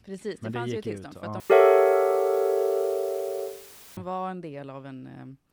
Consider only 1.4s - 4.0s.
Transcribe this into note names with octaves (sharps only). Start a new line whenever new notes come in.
G4 A4 A#4 C#5 E5 F#5